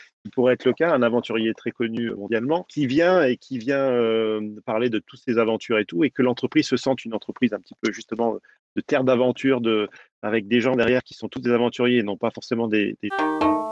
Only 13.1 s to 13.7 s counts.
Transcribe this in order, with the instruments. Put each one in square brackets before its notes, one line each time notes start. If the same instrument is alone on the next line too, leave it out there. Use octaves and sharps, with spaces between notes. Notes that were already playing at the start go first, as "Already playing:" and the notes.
Already playing: [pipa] G4
D#3
[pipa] A3 [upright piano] D#4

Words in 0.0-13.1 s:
qui pourrait être le cas, un aventurier très connu mondialement, qui vient et qui vient euh, parler de toutes ses aventures et tout, et que l'entreprise se sente une entreprise un petit peu justement de terre d'aventure, de avec des gens derrière qui sont tous des aventuriers et non pas forcément des, des